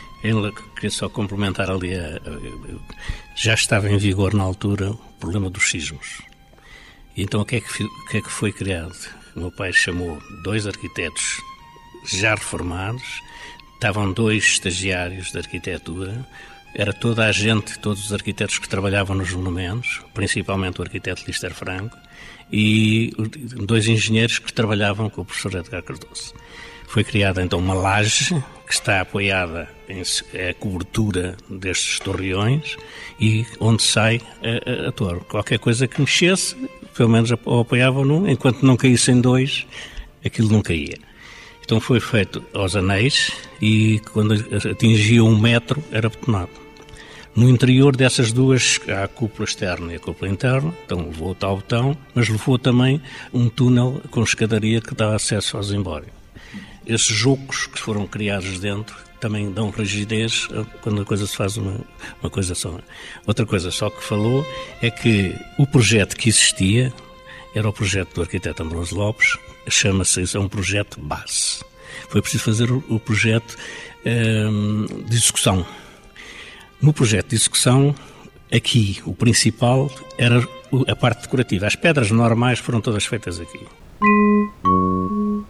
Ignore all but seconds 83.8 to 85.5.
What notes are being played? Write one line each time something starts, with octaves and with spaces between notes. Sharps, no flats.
G#3 C6 B6 D#7
F#2 C#6
G#3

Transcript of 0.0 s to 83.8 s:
eu queria só complementar ali, a, já estava em vigor na altura o problema dos sismos. E então o que, é que, o que é que foi criado? O meu pai chamou dois arquitetos já reformados, estavam dois estagiários de arquitetura, era toda a gente, todos os arquitetos que trabalhavam nos monumentos, principalmente o arquiteto Lister Franco, e dois engenheiros que trabalhavam com o professor Edgar Cardoso. Foi criada então uma laje que está apoiada em é a cobertura destes torreões e onde sai a, a, a torre. Qualquer coisa que mexesse, pelo menos ou apoiavam num, enquanto não caíssem dois, aquilo não caía. Então foi feito aos anéis e quando atingia um metro era betonado. No interior dessas duas há a cúpula externa e a cúpula interna, então levou o tal botão, mas levou também um túnel com escadaria que dá acesso ao zimbório. Esses jocos que foram criados dentro também dão rigidez quando a coisa se faz uma, uma coisa só. Outra coisa só que falou é que o projeto que existia era o projeto do arquiteto Ambrosio Lopes, chama-se, é um projeto base. Foi preciso fazer o, o projeto hum, de execução no projeto de execução, aqui o principal era a parte decorativa. As pedras normais foram todas feitas aqui.